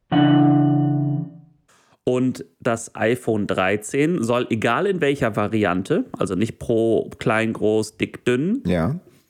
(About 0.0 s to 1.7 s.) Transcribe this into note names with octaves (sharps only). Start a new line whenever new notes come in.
C#3 E3 D4 F#5